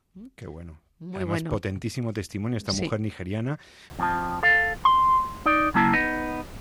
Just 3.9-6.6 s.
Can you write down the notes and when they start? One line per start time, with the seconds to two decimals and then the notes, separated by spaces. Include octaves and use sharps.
3.99 F2 F3 A5
4.43 A4 F5
4.85 C6
5.46 D#4 D5
5.74 C#3 F#3 A#3 E4 A5
5.93 B3 D#4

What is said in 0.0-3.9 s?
¿Mm? Qué bueno. Muy además, potentísimo testimonio esta mujer nigeriana